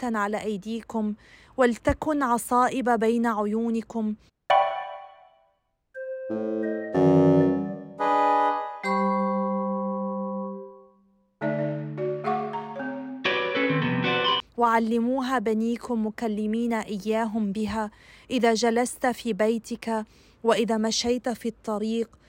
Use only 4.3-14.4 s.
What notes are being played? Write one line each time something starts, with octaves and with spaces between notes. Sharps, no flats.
D5 E5 F#5 G5 B5 C#6
C5
A2
D#5
F#2 D#3 E3 D5
G3
D4 G#4 B4 D#5
G3 G4 C5 B5 C#6
D3 A3 D#4 D5 E5
D5
F#4 D5
A3 G#4 F5 F#5 C#6 D6
A#5
C4 C#5
F#4 G4 B4 C#5 D5
C#4 A4 B4
D#3 C4
C2 F2 C3 B3
F#4 B4 C5 D5 F#5
G4 B5 C6